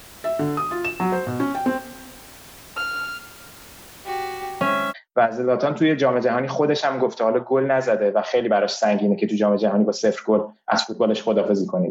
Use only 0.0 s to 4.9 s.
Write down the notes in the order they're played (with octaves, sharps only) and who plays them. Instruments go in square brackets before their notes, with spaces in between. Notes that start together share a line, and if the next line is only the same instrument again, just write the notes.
[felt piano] E5
D3
D#6
F4
E7
F#3
C5
B2
C#4
G5
C4
[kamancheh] F6
[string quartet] F#4 G4
[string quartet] G#3 E5 [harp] C#4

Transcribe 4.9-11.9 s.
و زلاتان توی جام جهانی خودش هم گفته حالا گل نزده و خیلی براش سنگینه که تو جام جهانی با صفر گل از فوتبالش خدافظی کنه.